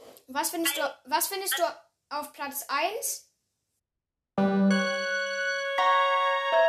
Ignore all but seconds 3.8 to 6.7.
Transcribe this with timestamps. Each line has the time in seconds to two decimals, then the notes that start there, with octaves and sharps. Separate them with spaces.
4.38 G3 B4
4.71 C#5 F#6
5.78 F#5 A#5 C#6 B6
6.52 C5 E5 G#6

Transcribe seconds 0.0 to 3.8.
Was findest du, was findest du auf Platz 1?